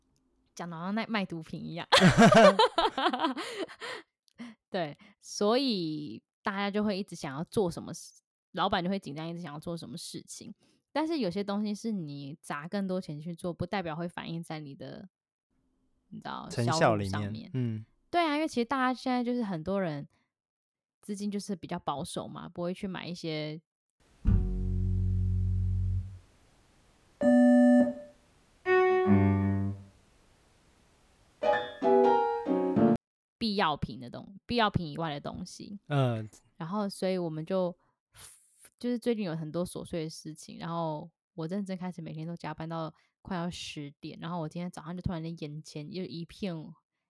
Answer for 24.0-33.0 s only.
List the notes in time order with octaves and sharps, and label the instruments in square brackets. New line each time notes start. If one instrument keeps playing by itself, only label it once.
[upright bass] F#1 F#2
[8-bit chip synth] B3 D5
[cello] F#4
G2
[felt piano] B4 D5 D#5 G#5
G#6 A6
B3 G4 B4 E5 G#5
A#4 G5 G#5 A#5
F#3 C4 C#4 D#4
A#2 D3 F3 A3 A#3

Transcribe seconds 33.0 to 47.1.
必要品的东西，必要品以外的东西。嗯，然后所以我们就就是最近有很多琐碎的事情，然后我认真开始每天都加班到快要十点，然后我今天早上就突然间眼前又一片，